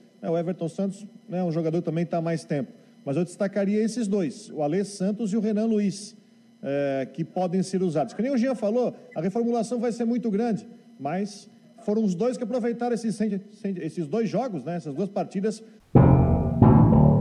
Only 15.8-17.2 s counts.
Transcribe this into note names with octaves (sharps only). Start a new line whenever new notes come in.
F1 D#2 C3
A1 D2 B2 E3
D1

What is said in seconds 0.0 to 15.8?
Né, o Everton Santos é né, um jogador que também está mais tempo. Mas eu destacaria esses dois, o Alê Santos e o Renan Luiz, é, que podem ser usados. Que nem o Jean falou, a reformulação vai ser muito grande, mas foram os dois que aproveitaram esses, esses dois jogos, né, essas duas partidas,